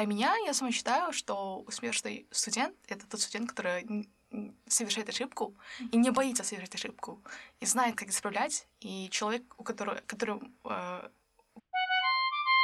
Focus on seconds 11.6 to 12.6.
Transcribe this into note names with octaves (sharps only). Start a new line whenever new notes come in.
F#5
F#5
C6
D6
C6